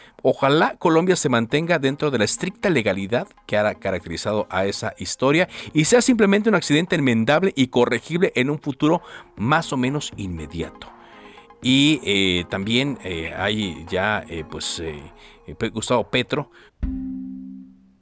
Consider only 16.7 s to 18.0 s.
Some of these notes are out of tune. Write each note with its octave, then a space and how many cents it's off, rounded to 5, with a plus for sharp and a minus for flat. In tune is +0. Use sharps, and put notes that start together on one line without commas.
G3 -30 C4 +0